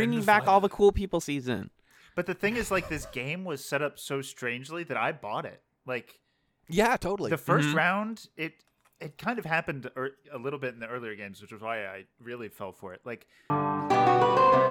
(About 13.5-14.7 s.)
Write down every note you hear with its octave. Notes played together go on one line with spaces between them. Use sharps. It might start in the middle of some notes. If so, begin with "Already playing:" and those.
Already playing: G2 D3 G3
B2 G3 B3 G4
F#4
B4
C5
C3 G3 B3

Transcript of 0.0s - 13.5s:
bringing back all the cool people season. But the thing is, like, this game was set up so strangely that I bought it. Like, Yeah, totally. the 1st Mhm. round, it it kind of happened er- a little bit in the earlier games, which was why I really fell for it. Like,